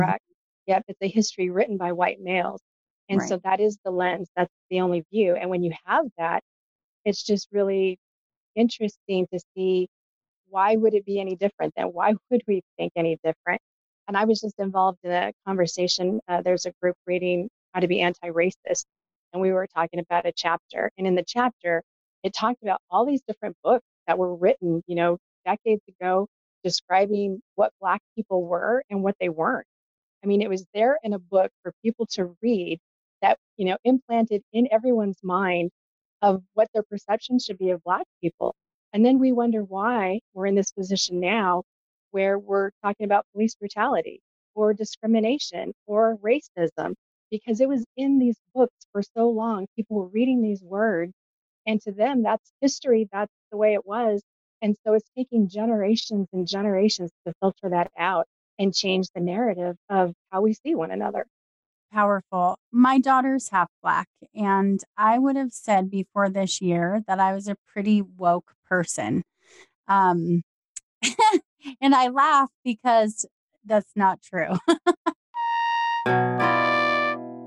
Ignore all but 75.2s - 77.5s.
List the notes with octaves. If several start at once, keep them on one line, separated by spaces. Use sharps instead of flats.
A#5
B2 F#3
E4 F4 D5 D#5